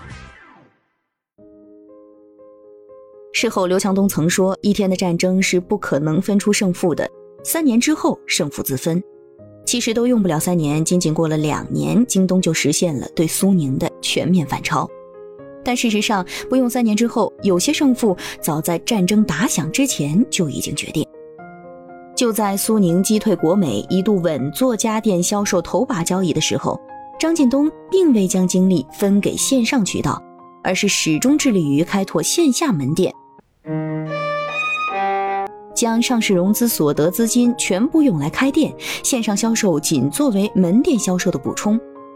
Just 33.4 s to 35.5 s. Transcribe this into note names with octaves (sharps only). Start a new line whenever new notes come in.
D#3
D5
D#6
G3